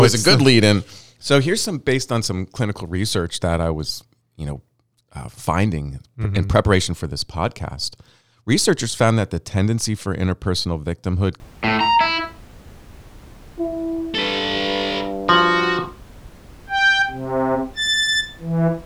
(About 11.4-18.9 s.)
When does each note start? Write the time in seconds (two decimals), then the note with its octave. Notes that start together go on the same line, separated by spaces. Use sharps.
11.64 A2
11.81 A#5
12.01 E4
13.59 E4
14.15 G2 A4 B4
15.29 F3 F#4
16.70 G5
17.10 C3
17.76 A6
18.41 E3